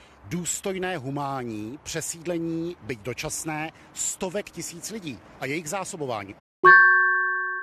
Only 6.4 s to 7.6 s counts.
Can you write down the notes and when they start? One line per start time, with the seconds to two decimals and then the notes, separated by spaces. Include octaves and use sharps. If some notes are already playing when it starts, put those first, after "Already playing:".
6.64 F#4 C#6 G6 A6